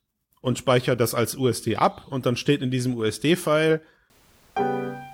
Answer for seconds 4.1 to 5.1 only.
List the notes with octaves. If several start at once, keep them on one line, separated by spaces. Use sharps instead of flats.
C#3 G3 B3 G5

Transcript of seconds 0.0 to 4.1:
und speichere das als USD ab und dann steht in diesem USD-File